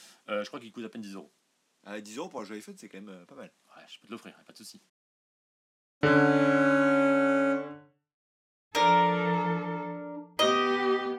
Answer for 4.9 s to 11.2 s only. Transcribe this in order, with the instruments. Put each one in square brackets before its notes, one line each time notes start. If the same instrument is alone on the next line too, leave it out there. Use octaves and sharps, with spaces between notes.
[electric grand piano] D3 [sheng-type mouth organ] C#4
[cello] F3 A4 [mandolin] D4 A#4
[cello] B3 G4 [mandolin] D#5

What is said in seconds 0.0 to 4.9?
Euh, je crois qu'il coûte à peine 10 euros. À 10 euros pour un jeu iPhone, c'est quand même euh, pas mal. Ouais, je peux te l'offrir, pas de souci.